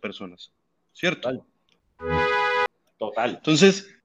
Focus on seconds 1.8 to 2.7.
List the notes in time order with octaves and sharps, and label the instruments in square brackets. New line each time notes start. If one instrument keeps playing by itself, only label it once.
[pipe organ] E2 D#3 G#4 B4